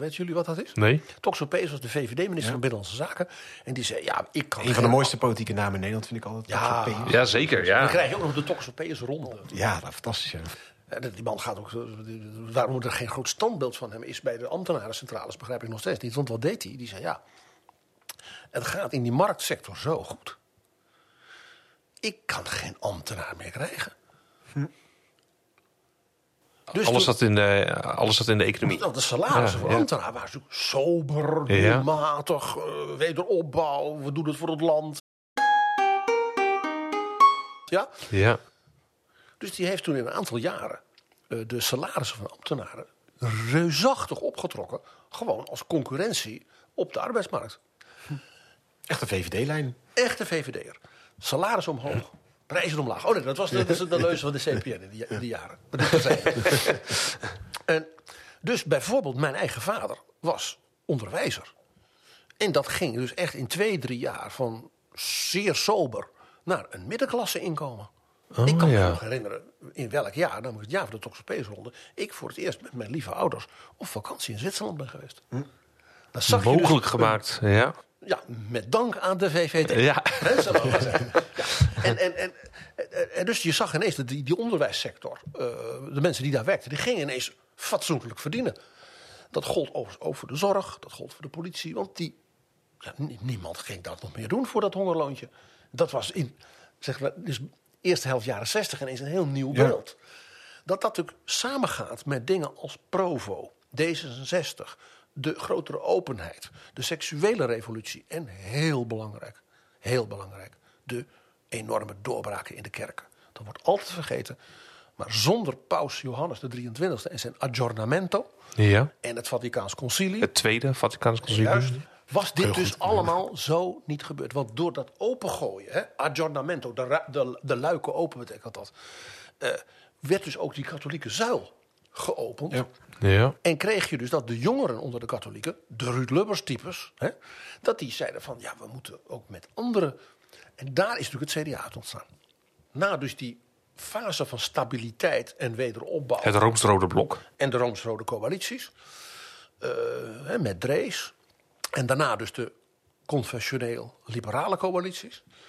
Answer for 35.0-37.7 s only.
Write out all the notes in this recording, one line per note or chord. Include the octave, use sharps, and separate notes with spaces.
G#5
G4
A#4
G4
D#4
G#4
C#6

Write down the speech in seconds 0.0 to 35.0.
Weten jullie wat dat is? Nee? Toxopeus was de VVD-minister van Binnenlandse Zaken. En die zei, ja, ik kan Een van de mooiste politieke namen in Nederland vind ik altijd. Ja. Toxopeus. Ja, zeker. Dan Ja. krijg je ook nog de Toxopeus-ronde. Ja, dat fantastisch. Ja. En Die man gaat ook, eh, waarom er geen groot standbeeld van hem is bij de ambtenarencentrales, begrijp ik nog steeds niet. Want wat deed hij? Die zei, ja, het gaat in die marktsector zo goed. Ik kan geen ambtenaar meer krijgen. Dus Alles toen- zat in de, alles zat in de economie. Nou, de salarissen voor ja. ambtenaren waren natuurlijk sober, Ja. doelmatig, eh, wederopbouw, we doen het voor het land.